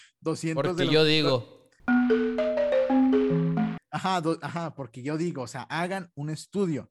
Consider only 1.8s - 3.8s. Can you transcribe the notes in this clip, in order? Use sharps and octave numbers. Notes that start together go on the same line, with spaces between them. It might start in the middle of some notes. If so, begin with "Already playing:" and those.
B3
A4
D#5
D5
C5
C4
G#4
E3
A3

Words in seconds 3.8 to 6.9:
Ajá, do- ajá, porque yo digo, o sea, hagan un estudio.